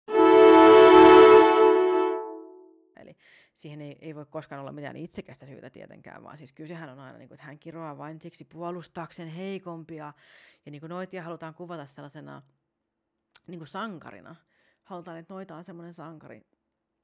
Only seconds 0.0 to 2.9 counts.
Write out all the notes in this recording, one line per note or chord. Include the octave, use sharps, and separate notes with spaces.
E4 F#4 A4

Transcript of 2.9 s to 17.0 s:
Eli siihen ei, ei voi koskaan olla mitään itsekästä syytä tietenkään, vaan siis kyllä sehän on aina, niin kuin, että hän kiroaa vain siksi puolustaakseen heikompia. Ja niin kuin noitia halutaan kuvata sellaisena niin kuin sankarina. Halutaan, että noita on semmoinen sankari,